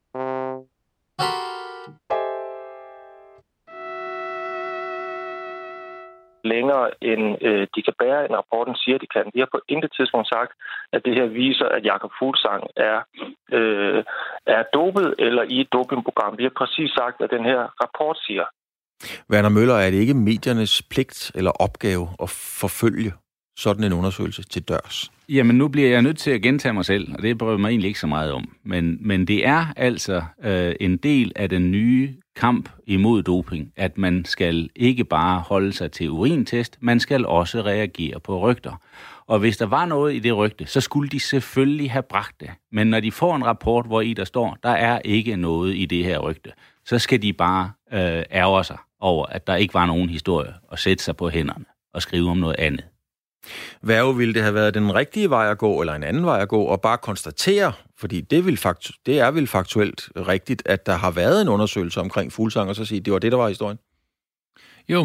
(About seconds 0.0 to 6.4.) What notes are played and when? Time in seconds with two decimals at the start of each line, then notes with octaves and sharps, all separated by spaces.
0.15 C3
1.19 F#4 G4 A4 A#4 B5 C6
2.10 G4 A4 C5 D#5 E5 G#5
3.73 F#4 E5